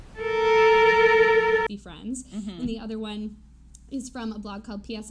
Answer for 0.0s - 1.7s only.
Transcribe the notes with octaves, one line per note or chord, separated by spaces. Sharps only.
A4 A#4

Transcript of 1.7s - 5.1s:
Be Friends? And the other one is from a blog called P.S.